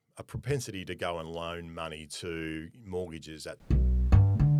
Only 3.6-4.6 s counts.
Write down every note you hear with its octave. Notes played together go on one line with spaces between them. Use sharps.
B1
G2
D3